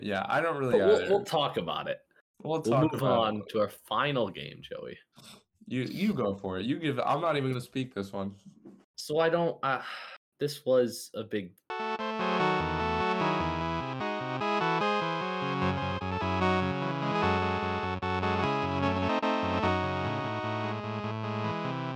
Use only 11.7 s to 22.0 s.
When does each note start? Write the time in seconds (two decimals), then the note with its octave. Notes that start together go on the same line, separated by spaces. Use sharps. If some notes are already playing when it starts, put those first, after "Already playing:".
Already playing: F#4 A4
11.79 A3
11.99 A3 C5
12.19 F#3 G#4 C5
12.40 D#3 F#4 A4
12.59 E2
12.80 A3
13.00 F#3
13.20 D#3 E4 G#4
13.40 E2
13.60 E3
13.80 C3
14.00 G#3 D#4 F#4
14.20 C3
14.40 G#3 E4 G#4
14.60 E3 F#4 A4
14.81 G#3 G#4 C5
15.02 E3
15.21 F#3
15.42 C#3
15.61 F#2 C5
15.77 F#2 G#4 C5
16.01 F#2 G#4
16.12 A4
16.21 F#2 E4 G#4
16.41 F#3 D#4 F#4
16.62 C#3
16.81 E3
17.02 G#3
17.15 G#4
17.22 F#2 F#4 A4
17.42 G#3
17.62 F#2
17.82 F#2
18.02 F#2 F#4 A4
18.23 G#3 F#4 A4
18.39 F#4
18.43 C#3 E4 G#4
18.62 F#2
18.83 A3 C#4
18.96 C#4
19.02 A3
19.09 C4 D#4
19.22 A3 C4 D#4
19.43 F#2
19.62 F#2 D#4 F#4
19.83 C#3
20.04 A2
20.23 A2
20.43 A2
20.64 G#3
20.83 A2
21.03 A2
21.24 G#3
21.44 E3
21.64 C3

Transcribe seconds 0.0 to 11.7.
Yeah. I don't really. we'll, we'll talk about it. We'll We'll move on it. to our final game, Joey. You you go for it. You give. I'm not even gonna speak this one. So I don't. Uh, this was a big